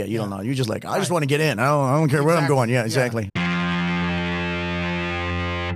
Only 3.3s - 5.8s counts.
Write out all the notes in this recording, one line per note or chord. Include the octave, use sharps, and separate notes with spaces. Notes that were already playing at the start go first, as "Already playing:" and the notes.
F2 F3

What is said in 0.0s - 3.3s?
You don't know. You're just like, I just want to get in. I don't, I don't care where I'm going. Yeah. Exactly.